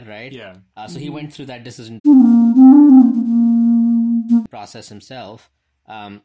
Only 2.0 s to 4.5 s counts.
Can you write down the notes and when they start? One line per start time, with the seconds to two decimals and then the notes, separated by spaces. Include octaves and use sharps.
2.05 D4
2.13 C4
2.20 A#3
2.55 C4
2.72 D4
2.90 C4
3.01 A#3
3.14 A#3
3.25 A#3
4.30 A#3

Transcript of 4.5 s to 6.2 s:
process himself. Um,